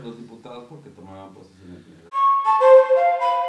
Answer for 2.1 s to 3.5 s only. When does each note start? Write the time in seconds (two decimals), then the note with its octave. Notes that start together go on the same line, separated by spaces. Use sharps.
2.13 C#6
2.45 A5
2.60 C5
2.76 C5
2.96 F5
3.20 B5